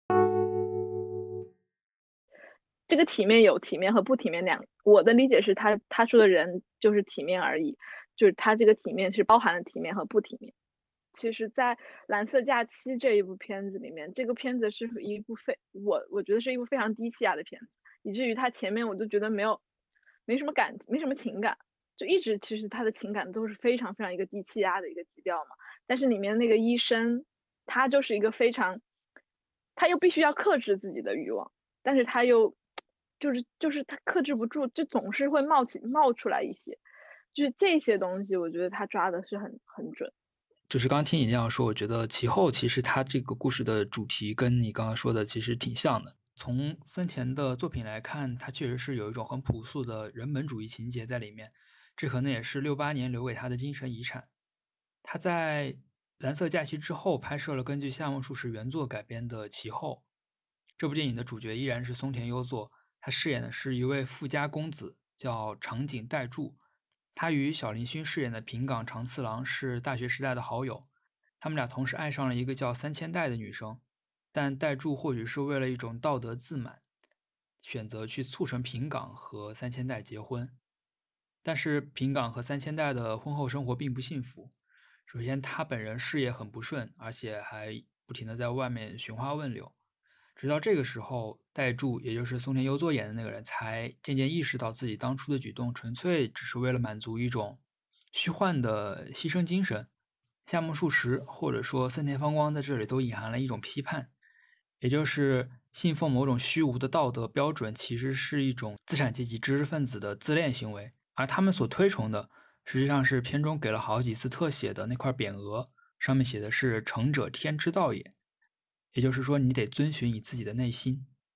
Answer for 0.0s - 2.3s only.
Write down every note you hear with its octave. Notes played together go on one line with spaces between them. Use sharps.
G#2 F#4 A4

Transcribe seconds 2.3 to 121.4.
这个体面有体面和不体面两。我的理解是他他说的人就是体面而已，就是他这个体面是包含了体面和不体面。其实，在《蓝色假期》这一部片子里面，这个片子是一部非我我觉得是一部非常低气压的片子。以至于他前面我就觉得没有，没什么感，没什么情感，就一直其实他的情感都是非常非常一个低气压的一个基调嘛。但是里面那个医生，他就是一个非常，他又必须要克制自己的欲望，但是他又，就是就是他克制不住，就总是会冒起冒出来一些，就这些东西，我觉得他抓的是很很准。就是刚听你那样说，我觉得其后其实他这个故事的主题跟你刚刚说的其实挺像的。从森田的作品来看，他确实是有一种很朴素的人本主义情节在里面，这可能也是六八年留给他的精神遗产。他在《蓝色假期》之后拍摄了根据夏目漱石原作改编的《其后》，这部电影的主角依然是松田优作，他饰演的是一位富家公子，叫长井代助。他与小林薰饰演的平冈长次郎是大学时代的好友，他们俩同时爱上了一个叫三千代的女生。但代助或许是为了一种道德自满，选择去促成平冈和三千代结婚。但是平冈和三千代的婚后生活并不幸福。首先，他本人事业很不顺，而且还不停的在外面寻花问柳。直到这个时候，代柱，也就是松田优作演的那个人，才渐渐意识到自己当初的举动纯粹只是为了满足一种虚幻的牺牲精神。夏目漱石或者说森田芳光在这里都隐含了一种批判。也就是信奉某种虚无的道德标准，其实是一种资产阶级知识分子的自恋行为，而他们所推崇的，实际上是片中给了好几次特写的那块匾额，上面写的是“成者天之道也”，也就是说，你得遵循你自己的内心。